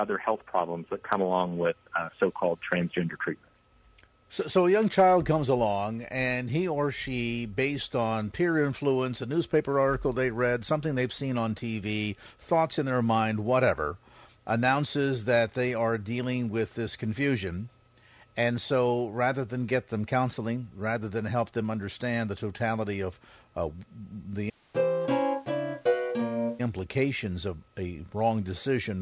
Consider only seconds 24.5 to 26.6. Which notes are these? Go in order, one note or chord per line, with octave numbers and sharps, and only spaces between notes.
E3 G4 C5
C#4 E4 C5 C#5 G#5 A#5
C#3 D4 E4
F#4 B4 D#5 F5 G5
A#2 A#3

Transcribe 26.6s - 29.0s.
implications of a wrong decision